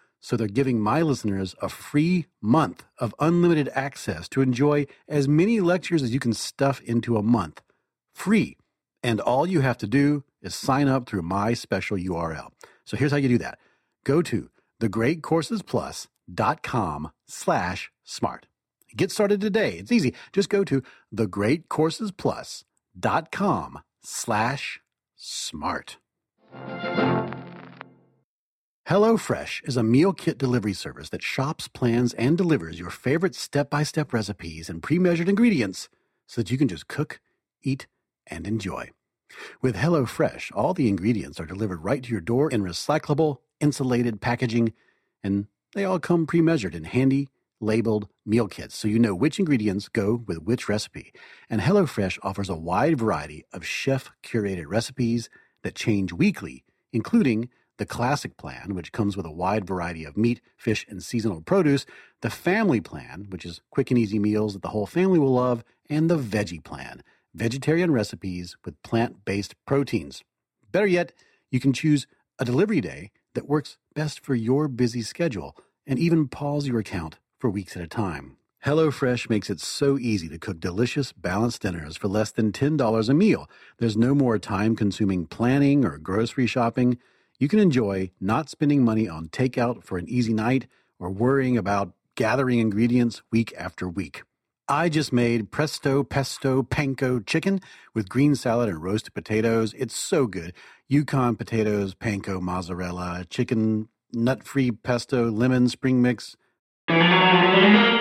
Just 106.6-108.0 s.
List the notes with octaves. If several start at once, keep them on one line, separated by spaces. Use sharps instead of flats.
E3
F3
F#3
F#3
F3
F#3
G3
G#3
A#3